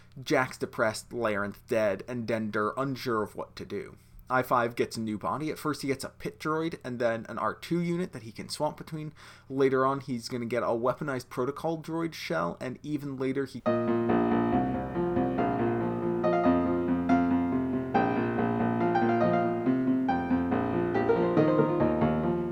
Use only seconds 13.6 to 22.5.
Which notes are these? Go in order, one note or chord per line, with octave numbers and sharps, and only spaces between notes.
A#2 D#5
A#2
A#1
A#1
C2
C2
F3
C2
A#1 F5
A#2
F3
F3
F3 D#5
F5
F2 D#5
F3
F2
F2 F5
F2
C3
C3
A#1 G5
A#2
A#1
A#1
F3 F5
G5
A#2
F5
F3 D#5
F5
F3
C3
C3
F2 G5
F2
A#1
F3
A#1 G4
A#4
F3
C5
D#3 D#5
C5
D#3 A#4
F4
D#2 D#4
D#2
F3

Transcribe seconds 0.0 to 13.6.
Jax depressed, Laranth dead, and Den Dhur unsure of what to do. I 5 gets a new body. At first, he gets a pit droid and then an R2 unit that he can swap between. Later on, he's going to get a weaponized protocol droid shell, and even later, he